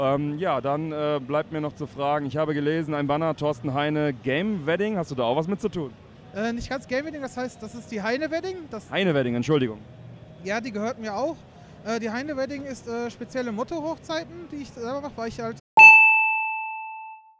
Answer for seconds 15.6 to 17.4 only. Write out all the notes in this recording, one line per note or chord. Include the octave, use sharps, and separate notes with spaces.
A5 E7